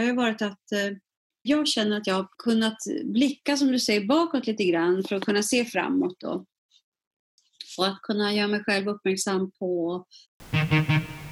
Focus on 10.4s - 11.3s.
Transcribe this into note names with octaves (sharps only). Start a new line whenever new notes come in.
D#3
D#3
D#3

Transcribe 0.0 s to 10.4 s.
ju varit att eh, jag känner att jag har kunnat blicka, som du säger, bakåt lite grann för att kunna se framåt. Då. Och att kunna göra mig själv uppmärksam på